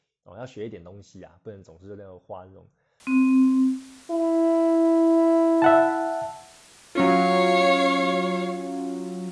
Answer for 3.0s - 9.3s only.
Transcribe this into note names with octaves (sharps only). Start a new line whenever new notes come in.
C4
E4
E5 F#5 A5
F#3 C#4 F4 C#5 F5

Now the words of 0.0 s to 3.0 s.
哦，要学一点东西啊，不能总是那种画那种